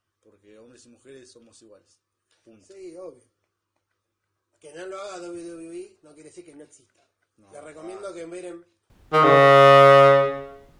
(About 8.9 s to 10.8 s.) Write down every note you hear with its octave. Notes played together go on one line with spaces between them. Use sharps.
D#3
C#3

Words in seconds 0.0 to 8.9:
porque hombres y mujeres somos iguales. Punto. sí, obvio. Que no lo haga WWE no quiere decir que no exista. No, les recomiendo que miren,